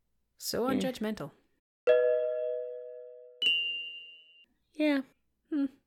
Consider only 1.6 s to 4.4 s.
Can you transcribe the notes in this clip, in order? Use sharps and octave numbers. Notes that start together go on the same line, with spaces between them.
B4 D#5
F7 F#7